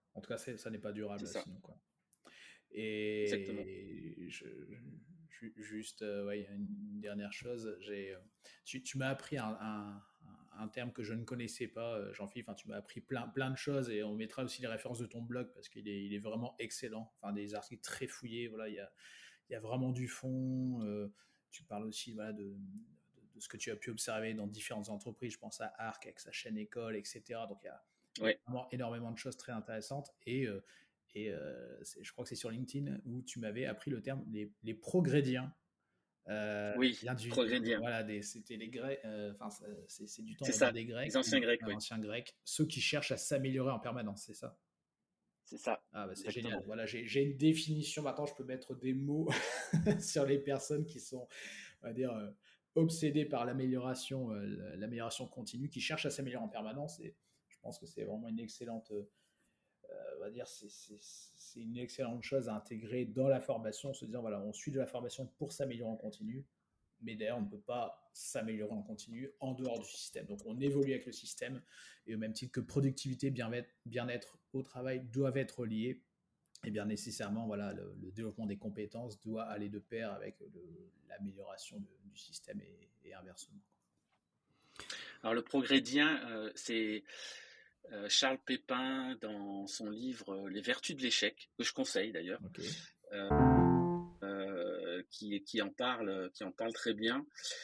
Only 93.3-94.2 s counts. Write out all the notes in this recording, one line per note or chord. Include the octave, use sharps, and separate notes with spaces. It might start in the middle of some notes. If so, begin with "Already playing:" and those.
Already playing: D2
C3
F3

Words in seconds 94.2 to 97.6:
qui, qui, en parle, qui en parle très bien.